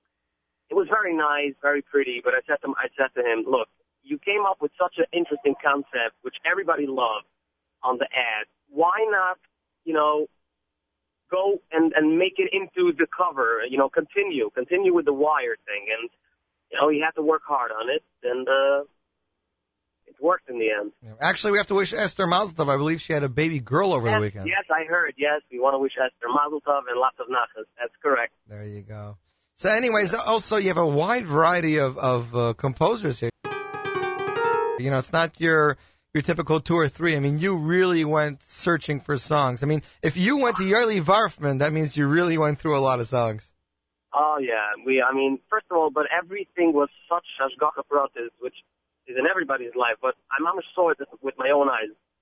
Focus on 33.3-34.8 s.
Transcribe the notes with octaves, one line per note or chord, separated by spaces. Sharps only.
G#4
G4
G#4
G4
F#4
G4
G4
G#4
A#4
A4
G#4